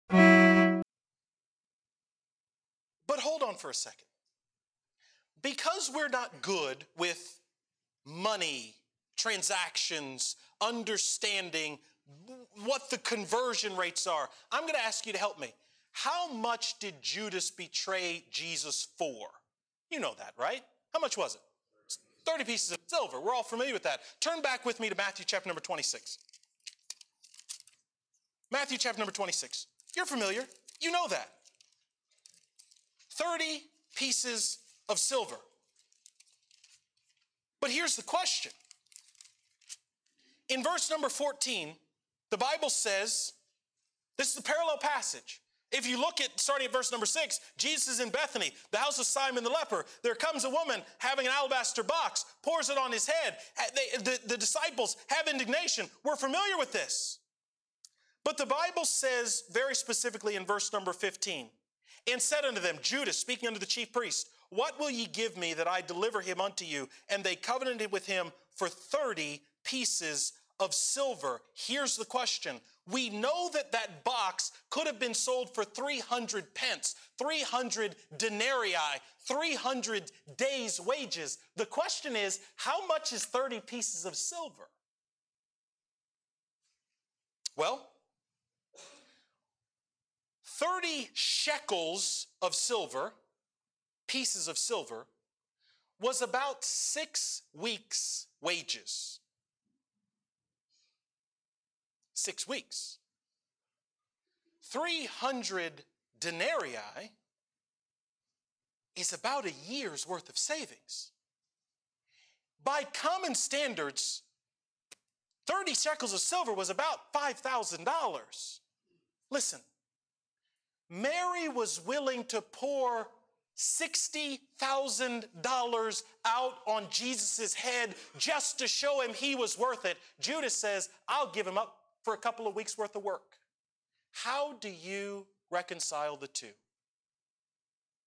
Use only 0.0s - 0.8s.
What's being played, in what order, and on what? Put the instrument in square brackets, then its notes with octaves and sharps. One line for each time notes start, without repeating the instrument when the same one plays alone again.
[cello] F#3 E4